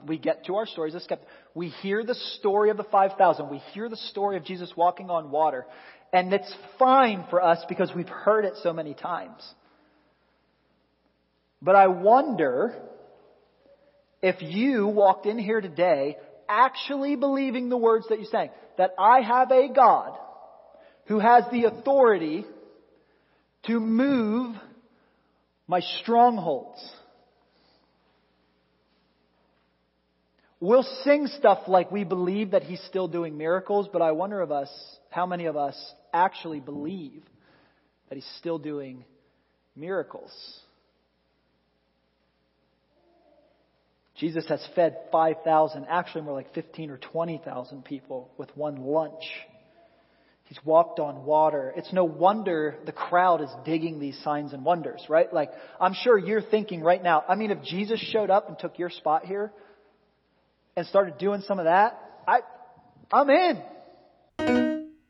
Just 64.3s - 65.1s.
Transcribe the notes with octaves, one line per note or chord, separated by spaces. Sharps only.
D#4
B3
D#4